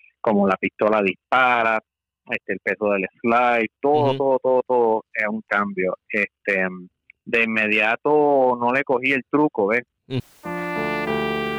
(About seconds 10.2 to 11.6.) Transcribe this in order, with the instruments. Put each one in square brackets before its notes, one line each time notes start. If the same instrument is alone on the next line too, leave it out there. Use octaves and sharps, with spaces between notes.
[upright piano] F3 [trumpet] D4
[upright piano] D2
[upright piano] D2 [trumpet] G4